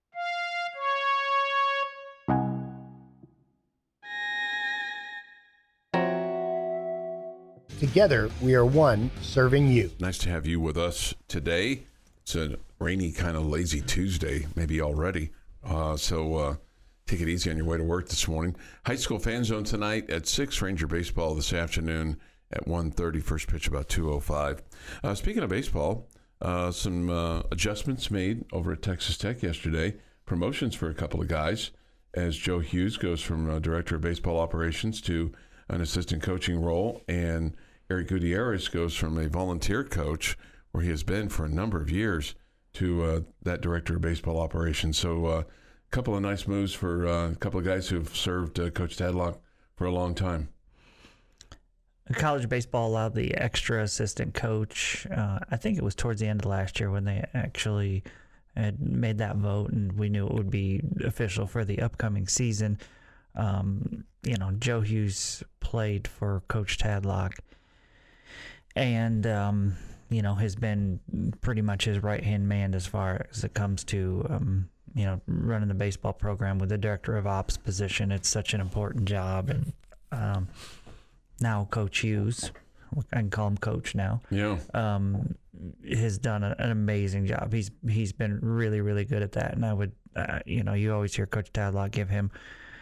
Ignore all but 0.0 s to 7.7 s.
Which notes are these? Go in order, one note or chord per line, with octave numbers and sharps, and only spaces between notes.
F5
C#5
C2 D#5 F#5 G#5
G#5 A#6
F3 C4 F#4 C#5 E5 A#5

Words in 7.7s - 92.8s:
Together, we are one serving you. Nice to have you with us today. It's a rainy, kind of lazy Tuesday, maybe already. Uh, so uh, take it easy on your way to work this morning. High school fan zone tonight at six. Ranger baseball this afternoon at 1.30. First pitch about two oh five. Uh, speaking of baseball, uh, some uh, adjustments made over at Texas Tech yesterday. Promotions for a couple of guys as Joe Hughes goes from uh, director of baseball operations to an assistant coaching role, and Eric Gutierrez goes from a volunteer coach where he has been for a number of years to uh, that director of baseball operations. So, uh, couple of nice moves for uh, a couple of guys who've served uh, Coach Tadlock for a long time. College baseball allowed the extra assistant coach. Uh, I think it was towards the end of last year when they actually had made that vote, and we knew it would be official for the upcoming season. Um, you know, Joe Hughes played for Coach Tadlock, and um, you know has been pretty much his right hand man as far as it comes to um, you know running the baseball program with the director of ops position. It's such an important job, and um, now Coach Hughes, I can call him Coach now. Yeah. Um, has done a, an amazing job. He's he's been really really good at that, and I would uh, you know you always hear Coach Tadlock give him